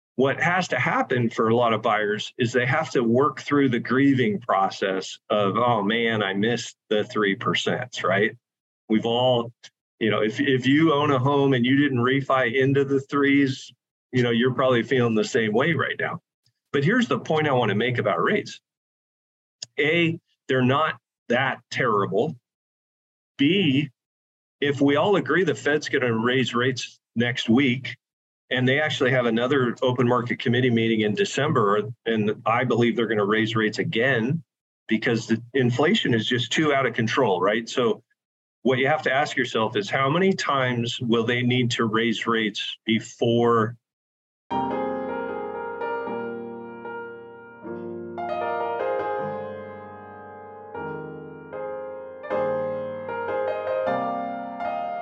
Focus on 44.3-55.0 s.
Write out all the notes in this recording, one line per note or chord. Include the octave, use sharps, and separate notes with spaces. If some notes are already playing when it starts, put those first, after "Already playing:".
F2 C3 G3 A#3 G5 A#5
G#4 C5
A#4
G#4
A#4
A#4 D5
A#2 G3 A#3 A#4
A#4
G2 F3 A#3
F5
D#5
A#4 D5
A#4
G#4 C5
G#4 C5
G2 D3 G#3
F2 D#3 G#3 A#4
G#4 C5
D5
G2 D#3 A#3 G#4 C5
A#4
G#4 C5
C5 D#5
C5 D#5
C3 G3 A#3 D5 F5
F5
D#5 G5